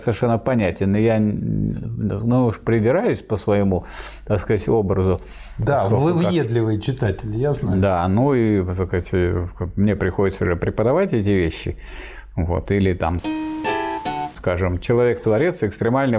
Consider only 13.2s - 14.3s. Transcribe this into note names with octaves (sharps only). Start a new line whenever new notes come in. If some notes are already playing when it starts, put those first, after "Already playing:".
D#4
E4 G4 G#4 A5
D3 F#4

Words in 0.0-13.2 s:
совершенно понятен. И я ну, уж придираюсь по своему, так сказать, образу. Да, вы въедливый как... читатель, я знаю. Да, ну и, так сказать, мне приходится уже преподавать эти вещи. Вот, или там,